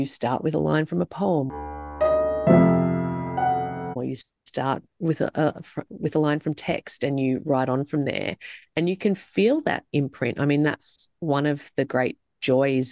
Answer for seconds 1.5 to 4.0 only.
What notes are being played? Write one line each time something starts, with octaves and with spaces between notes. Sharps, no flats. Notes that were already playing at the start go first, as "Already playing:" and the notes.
Already playing: D2
D#5
F2 C3 F3 E5
F#5